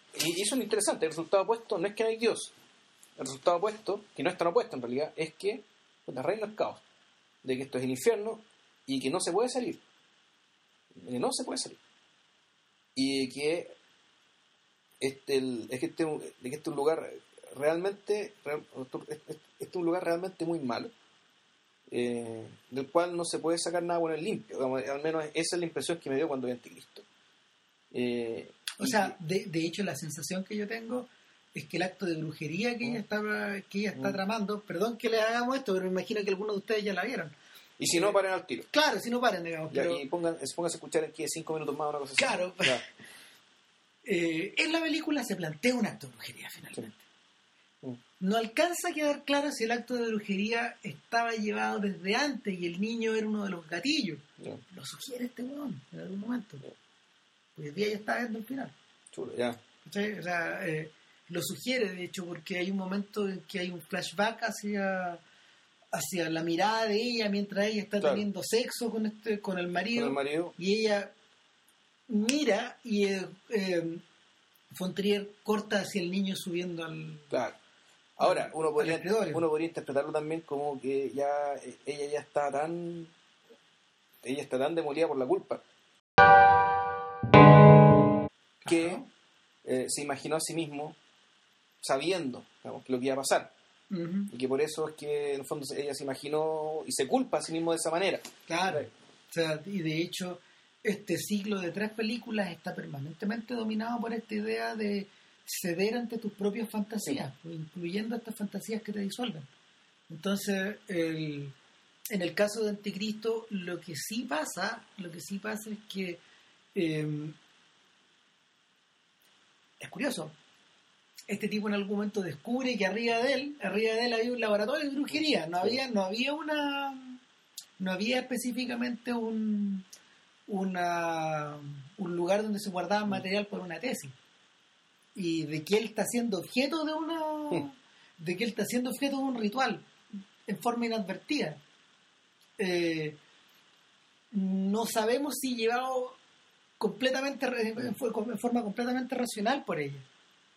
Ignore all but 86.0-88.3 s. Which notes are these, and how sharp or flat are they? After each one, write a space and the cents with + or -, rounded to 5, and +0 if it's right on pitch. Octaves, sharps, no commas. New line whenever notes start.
B4 -30 D5 -10 G5 +0
D3 +15 G#3 +0 B4 +0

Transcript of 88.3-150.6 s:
que eh, se imaginó a sí mismo sabiendo digamos, que lo que iba a pasar y que por eso es que en el fondo ella se imaginó y se culpa a sí mismo de esa manera. Claro. O sea, y de hecho, este ciclo de tres películas está permanentemente dominado por esta idea de, ceder ante tus propias fantasías, incluyendo estas fantasías que te disuelven. Entonces, el, en el caso de Anticristo, lo que sí pasa, lo que sí pasa es que eh, es curioso. Este tipo en algún momento descubre que arriba de él, arriba de él había un laboratorio de brujería. No había, no había una, no había específicamente un, una, un lugar donde se guardaba material para una tesis. Y de que él está siendo objeto de una, de que él está siendo objeto de un ritual en forma inadvertida. Eh, no sabemos si llevado completamente en forma completamente racional por ella